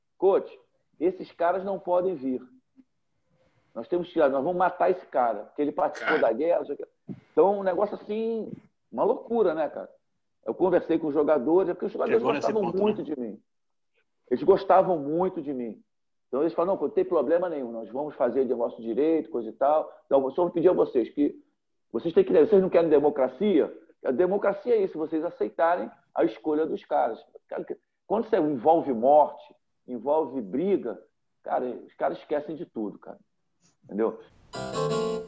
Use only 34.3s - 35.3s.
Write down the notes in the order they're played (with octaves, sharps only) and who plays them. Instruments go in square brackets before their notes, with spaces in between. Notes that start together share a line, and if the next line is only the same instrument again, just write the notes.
[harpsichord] C2 C3 G4 F5 B5
D#3 B3 C#4 F#4 A4 C5
F3 A3 A#3 C#4 F4 F#4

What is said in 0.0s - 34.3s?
coach, esses caras não podem vir. Nós temos que nós vamos matar esse cara, porque ele participou da guerra. Então, um negócio assim, uma loucura, né, cara? Eu conversei com os jogadores, é porque os jogadores Chegou gostavam ponto, muito né? de mim. Eles gostavam muito de mim. Então eles falaram, não, não tem problema nenhum, nós vamos fazer de nosso direito, coisa e tal. Então, eu só vou pedir a vocês que vocês têm que vocês não querem democracia? A democracia é isso, vocês aceitarem a escolha dos caras. Quando você envolve morte, envolve briga, cara, os caras esquecem de tudo, cara. Entendeu?